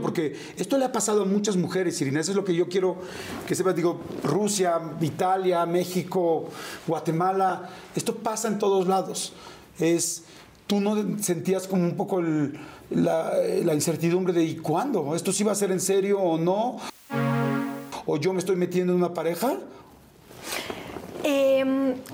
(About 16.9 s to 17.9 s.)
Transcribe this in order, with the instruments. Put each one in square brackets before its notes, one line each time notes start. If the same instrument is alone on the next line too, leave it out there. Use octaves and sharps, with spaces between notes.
[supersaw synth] C#3 A#3 C#4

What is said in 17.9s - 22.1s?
¿O yo me estoy metiendo en una pareja? Em,